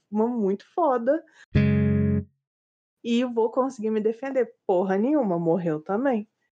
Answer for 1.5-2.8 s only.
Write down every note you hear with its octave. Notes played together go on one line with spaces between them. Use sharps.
F#2 C#3 G#3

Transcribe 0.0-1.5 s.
uma muito foda